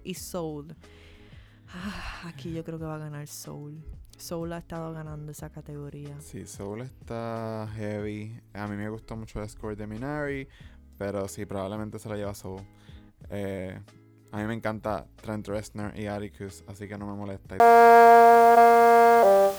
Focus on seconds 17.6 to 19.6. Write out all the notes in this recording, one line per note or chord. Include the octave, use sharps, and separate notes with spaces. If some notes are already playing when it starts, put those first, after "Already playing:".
Already playing: A#3
A#3
G3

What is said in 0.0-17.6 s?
y Soul. Ah, aquí yo creo que va a ganar Soul. Soul ha estado ganando esa categoría. Sí, Soul está heavy. A mí me gustó mucho el score de Minari, pero sí, probablemente se lo lleva Soul. Eh, a mí me encanta Trent Reznor y Atticus, así que no me molesta. Y